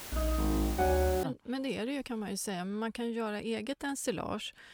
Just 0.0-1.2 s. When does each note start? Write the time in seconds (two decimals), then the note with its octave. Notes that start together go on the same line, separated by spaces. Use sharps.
0.12 A#1 D4 D#4
0.37 G#1
0.78 D2 F#3 D4 F#5 G#5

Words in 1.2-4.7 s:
Men, men det är det ju kan man ju säga. Men man kan göra eget ensilage